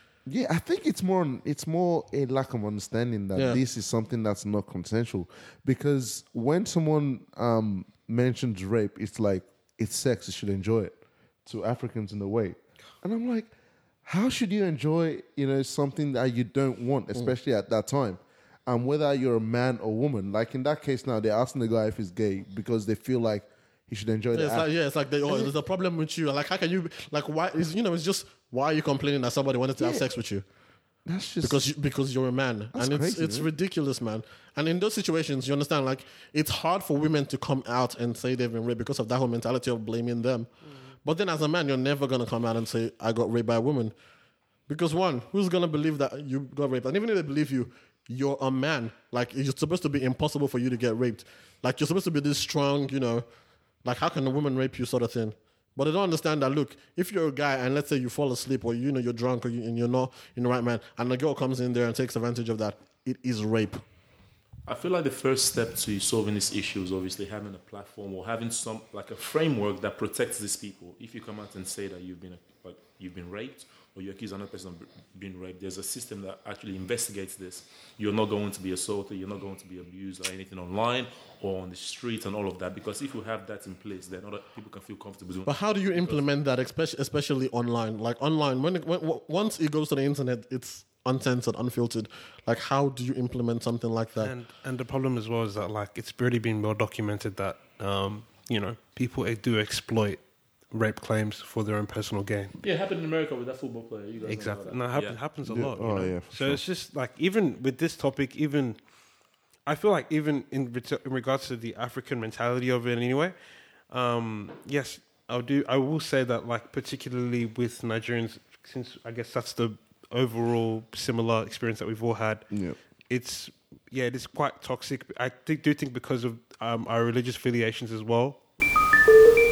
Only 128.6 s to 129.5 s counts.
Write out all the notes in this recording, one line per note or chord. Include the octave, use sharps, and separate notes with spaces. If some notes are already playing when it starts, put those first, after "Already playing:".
D7
D#6
A6
A4
A#4
D7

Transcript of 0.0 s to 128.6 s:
Yeah, I think it's more it's more a lack of understanding that Yeah. this is something that's not consensual. Because when someone um, mentions rape, it's like it's sex. You should enjoy it. To Africans in a way, and I'm like, how should you enjoy you know something that you don't want, mm. especially at that time? And whether you're a man or woman, like in that case now, they're asking the guy if he's gay because they feel like he should enjoy Yeah, the it's like yeah, it's like they, oh, there's a problem with you. Like how can you like why is you know it's just why are you complaining that somebody wanted to have sex with you? That's just because you, because you're a man, and it's crazy, it's man. ridiculous, man. And in those situations, you understand, like it's hard for women to come out and say they've been raped because of that whole mentality of blaming them. Mm. But then, as a man, you're never gonna come out and say I got raped by a woman, because one, who's gonna believe that you got raped? And even if they believe you, you're a man. Like it's supposed to be impossible for you to get raped. Like you're supposed to be this strong, you know. Like how can a woman rape you, sort of thing. But they don't understand that. Look, if you're a guy and let's say you fall asleep or you know you're drunk or you, and you're not in the right man, and a girl comes in there and takes advantage of that, it is rape. I feel like the first step to solving this issue is obviously having a platform or having some like a framework that protects these people. If you come out and say that you've been like you've been raped or you accuse another person of being raped, there's a system that actually investigates this. You're not going to be assaulted, you're not going to be abused or anything online or on the street and all of that. Because if you have that in place, then other people can feel comfortable doing. But how do you implement that, especially especially online? Like online, when, it, when once it goes to the internet, it's uncensored, unfiltered. Like how do you implement something like that? And and the problem as well is that like it's already been well documented that um, you know people do exploit rape claims for their own personal gain. Yeah, it happened in America with that football player. You guys Exactly. about And that that. happen, Yeah. happens a Yeah. lot. you Oh, know? yeah, so sure. it's just like even with this topic, even I feel like even in, in regards to the African mentality of it, anyway. Um, yes, I'll do. I will say that, like particularly with Nigerians, since I guess that's the overall similar experience that we've all had. Yeah. It's yeah, it is quite toxic. I think, do think because of um, our religious affiliations as well.